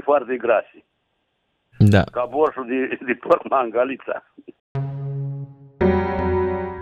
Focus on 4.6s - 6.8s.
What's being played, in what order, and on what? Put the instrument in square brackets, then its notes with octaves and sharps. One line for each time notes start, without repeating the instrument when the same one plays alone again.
[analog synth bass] C#3
[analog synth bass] F2 [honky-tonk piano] F#3 G3
[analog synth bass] F2